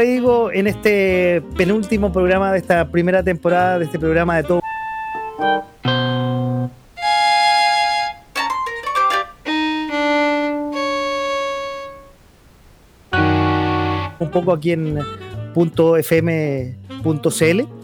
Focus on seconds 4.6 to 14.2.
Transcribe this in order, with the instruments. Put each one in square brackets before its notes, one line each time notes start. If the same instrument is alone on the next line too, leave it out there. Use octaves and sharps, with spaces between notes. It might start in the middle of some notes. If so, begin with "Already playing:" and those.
[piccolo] A5
[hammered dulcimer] A4 C6
[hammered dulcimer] D#3 G3 [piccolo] G5
[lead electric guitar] B2 C5
[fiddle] F5 G#5
[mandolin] C#4 A5 A#5
C6
A#4
D5 C#6
G4 C5 D6
G4 G#4 D5 F5
[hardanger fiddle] D#4
D4
C#5
[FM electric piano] F#2 [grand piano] D#3 F#6 [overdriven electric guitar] C#4 D4 [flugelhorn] F#4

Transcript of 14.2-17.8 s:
un poco aquí en .fm.cl,